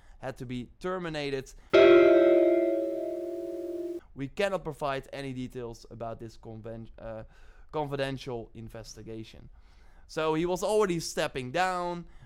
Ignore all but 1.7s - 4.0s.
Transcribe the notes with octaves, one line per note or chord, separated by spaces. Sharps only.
E4 F4 G4 C#5 D#5 E5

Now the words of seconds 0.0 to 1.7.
had to be terminated.